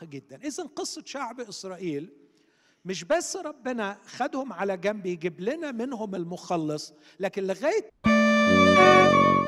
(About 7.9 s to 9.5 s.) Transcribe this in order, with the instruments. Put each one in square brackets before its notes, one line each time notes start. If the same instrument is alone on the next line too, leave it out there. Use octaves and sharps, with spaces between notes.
[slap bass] A3 [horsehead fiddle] D5
[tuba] F#2
[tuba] F#1 [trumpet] F#4
[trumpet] C#6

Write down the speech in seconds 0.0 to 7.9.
جدا. اذا قصة شعب إسرائيل مش بس ربنا خدهم على جنب يجيب لنا منهم المخلص لكن لغاية